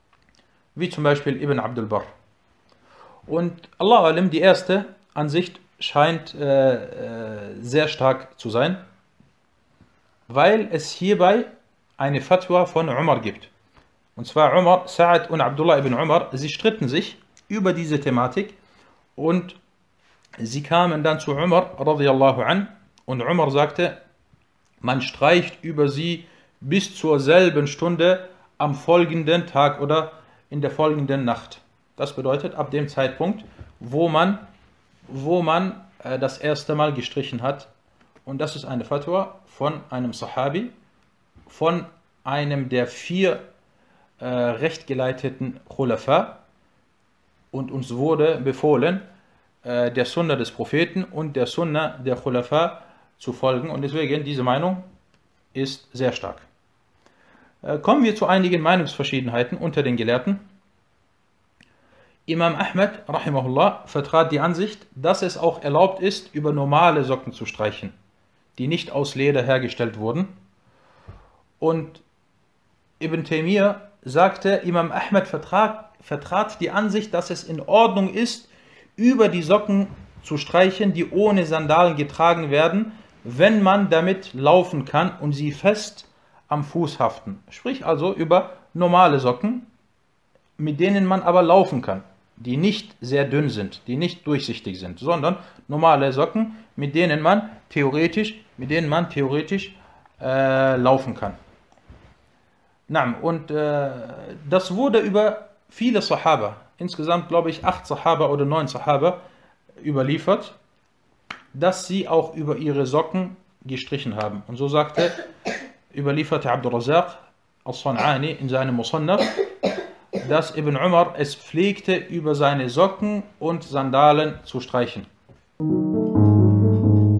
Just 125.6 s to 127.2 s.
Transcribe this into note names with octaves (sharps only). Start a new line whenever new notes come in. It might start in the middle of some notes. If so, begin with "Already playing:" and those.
Already playing: D#3 D#4
F#3
A3
G#2
F#3
A3
G#2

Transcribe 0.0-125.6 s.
Wie zum Beispiel Ibn Abdul Barr. Und Allah alim, die erste Ansicht scheint äh, äh, sehr stark zu sein, weil es hierbei eine Fatwa von Umar gibt. Und zwar Umar, Sa'ad und Abdullah ibn Umar, sie stritten sich über diese Thematik und sie kamen dann zu Umar radiallahu an und Umar sagte, man streicht über sie bis zur selben Stunde am folgenden Tag oder in der folgenden Nacht. Das bedeutet, ab dem Zeitpunkt, wo man, wo man äh, das erste Mal gestrichen hat. Und das ist eine Fatwa von einem Sahabi, von einem der vier äh, rechtgeleiteten Khulafa. Und uns wurde befohlen, äh, der Sunna des Propheten und der Sunna der Khulafa zu folgen. Und deswegen, diese Meinung ist sehr stark. Äh, kommen wir zu einigen Meinungsverschiedenheiten unter den Gelehrten. Imam Ahmed rahimahullah vertrat die Ansicht, dass es auch erlaubt ist, über normale Socken zu streichen, die nicht aus Leder hergestellt wurden. Und Ibn Taymiyyah sagte, Imam Ahmed vertrat, vertrat die Ansicht, dass es in Ordnung ist, über die Socken zu streichen, die ohne Sandalen getragen werden, wenn man damit laufen kann und sie fest am Fuß haften. Sprich also über normale Socken, mit denen man aber laufen kann die nicht sehr dünn sind, die nicht durchsichtig sind, sondern normale Socken, mit denen man theoretisch, mit denen man theoretisch äh, laufen kann. Na, und äh, das wurde über viele Sahaba, insgesamt glaube ich acht Sahaba oder neun Sahaba überliefert, dass sie auch über ihre Socken gestrichen haben. Und so sagte, überlieferte Abdurrazaq al-San'ani in seinem Musannaf, dass Ibn Umar es pflegte, über seine Socken und Sandalen zu streichen.